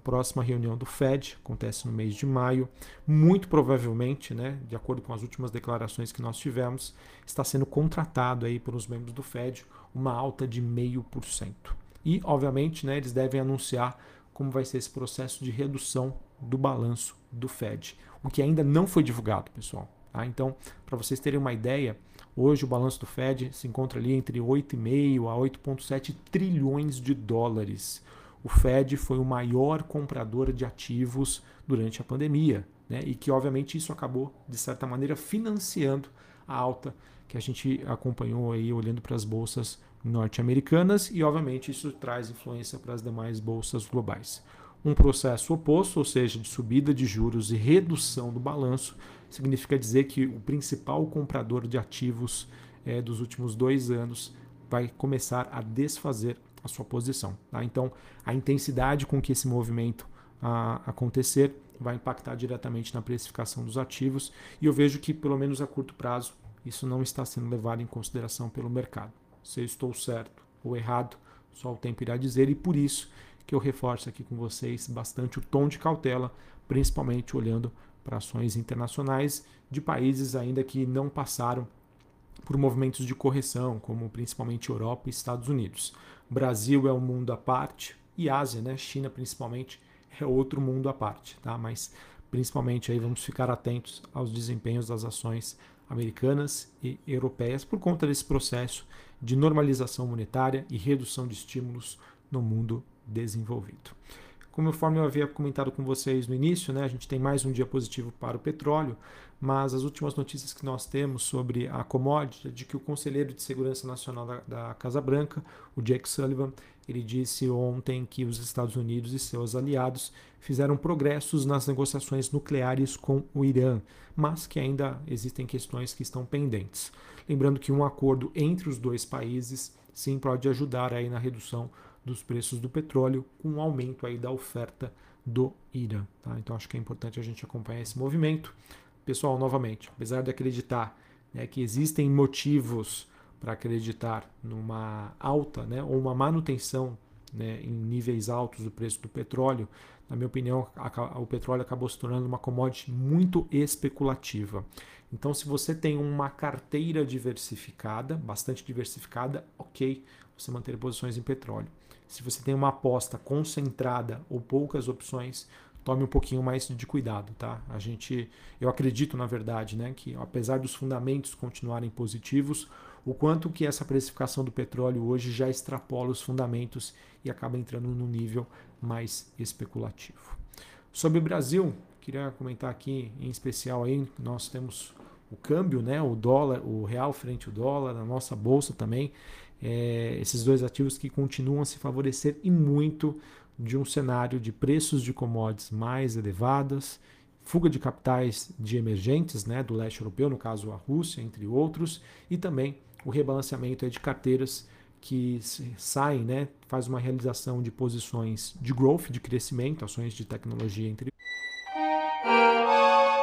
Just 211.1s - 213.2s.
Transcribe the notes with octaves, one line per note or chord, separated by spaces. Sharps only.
B6
D#4 G5
A#3 G4 B4 G5 F6 D7
C#5 F#5 A5 C#6 D#6